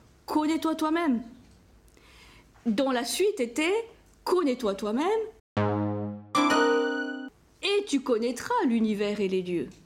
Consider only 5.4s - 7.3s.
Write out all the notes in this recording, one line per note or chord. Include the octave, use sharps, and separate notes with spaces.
G#2
C4 D4 E4 D6
A#4 D#5 F#6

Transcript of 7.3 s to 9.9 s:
et tu connaîtras l'univers et les dieux.